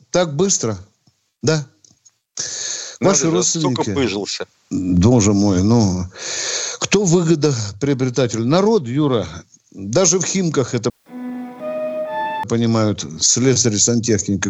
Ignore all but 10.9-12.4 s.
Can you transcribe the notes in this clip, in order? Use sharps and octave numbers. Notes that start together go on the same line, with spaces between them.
B3
D#5
A5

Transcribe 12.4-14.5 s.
понимают слесари, сантехники.